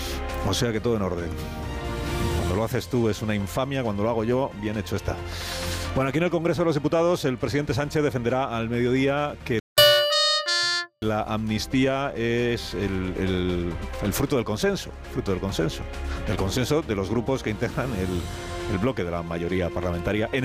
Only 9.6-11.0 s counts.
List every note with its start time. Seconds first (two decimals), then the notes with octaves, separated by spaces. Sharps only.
9.78 F#4 D5
10.11 D#5
10.47 F4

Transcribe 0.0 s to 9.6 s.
O sea que todo en orden. Cuando lo haces tú es una infamia, cuando lo hago yo, bien hecho está. Bueno, aquí en el Congreso de los Diputados el presidente Sánchez defenderá al mediodía que